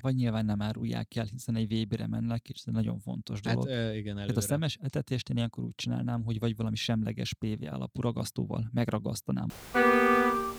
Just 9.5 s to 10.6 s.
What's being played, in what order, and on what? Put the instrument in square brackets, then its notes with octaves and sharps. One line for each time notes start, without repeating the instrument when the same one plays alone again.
[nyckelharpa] A#3 G4 [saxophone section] B3 [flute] D6